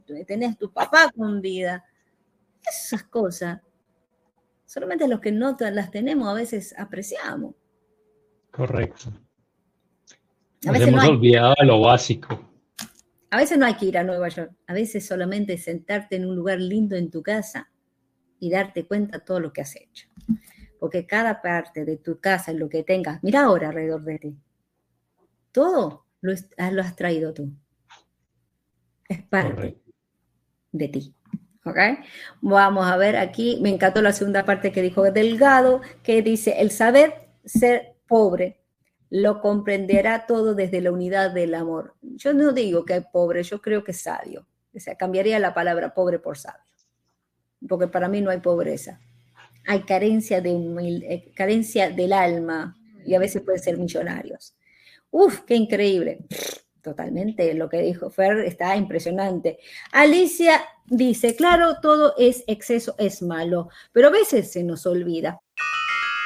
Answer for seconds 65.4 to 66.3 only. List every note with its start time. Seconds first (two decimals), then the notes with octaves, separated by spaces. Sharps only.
65.58 D6 D#6 F#6 A#6 D#7 E7
65.73 D#6 E6 F#6 D#7 F#7
65.88 E6 F6 A#6 C7 C#7
66.02 F6 G#6 F#7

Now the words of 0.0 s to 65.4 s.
tenés tu papá con vida, esas cosas, solamente los que no las tenemos a veces apreciamos. Correcto. A veces hemos olvidado de lo básico. A veces no hay que ir a Nueva York, a veces solamente sentarte en un lugar lindo en tu casa y darte cuenta de todo lo que has hecho. Porque cada parte de tu casa lo que tengas, mira ahora alrededor de ti, todo lo, has traído tú. Es parte de ti. ¿Ok? Vamos a ver aquí, me encantó la segunda parte que dijo Delgado, que dice, el saber ser pobre lo comprenderá todo desde la unidad del amor. Yo no digo que es pobre, yo creo que es sabio. O sea, cambiaría la palabra pobre por sabio porque para mí no hay pobreza. Hay carencia, de eh, carencia del alma y a veces pueden ser millonarios. Uf, qué increíble. Totalmente, lo que dijo Fer está impresionante. Alicia dice, claro, todo es exceso, es malo, pero a veces se nos olvida.